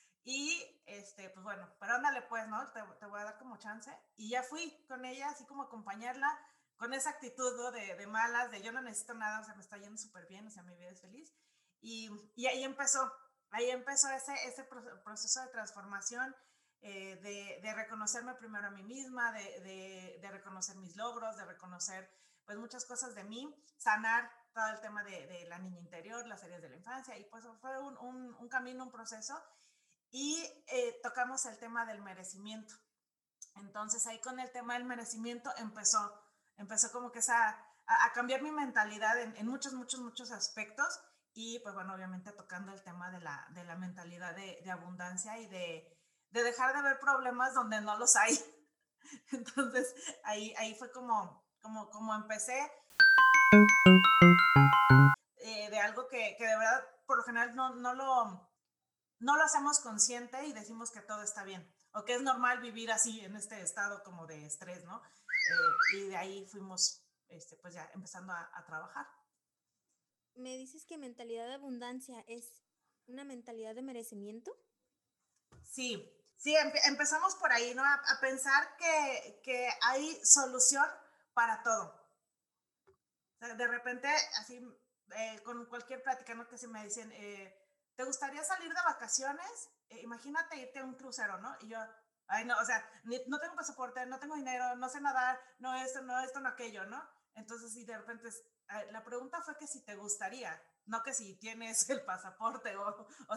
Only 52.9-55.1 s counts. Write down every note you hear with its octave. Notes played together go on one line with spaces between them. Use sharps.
G6
C6
C#7
G#3 C#7
C#7
F#3 F7
E6
F3 C7
F6
C#3 G#5
C6
C3 F#6
C#3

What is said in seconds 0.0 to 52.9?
Y, este, pues bueno, pero ándale pues, ¿no? Te, te voy a dar como chance. Y ya fui con ella, así como acompañarla con esa actitud ¿no? de, de, malas, de yo no necesito nada, o sea, me está yendo súper bien, o sea, mi vida es feliz. Y, y, ahí empezó, ahí empezó ese, ese proceso de transformación, eh, de, de, reconocerme primero a mí misma, de, de, reconocer mis logros, de reconocer pues muchas cosas de mí, sanar todo el tema de, la niña interior, las heridas de la infancia, y pues fue un, un, un camino, un proceso, y eh, tocamos el tema del merecimiento. Entonces ahí con el tema del merecimiento empezó empezó como que esa, a, a cambiar mi mentalidad en, muchos, muchos, muchos aspectos y pues bueno, obviamente tocando el tema de la, de la mentalidad de, de abundancia y de, de, dejar de ver problemas donde no los hay. Entonces ahí, ahí fue como, como, como empecé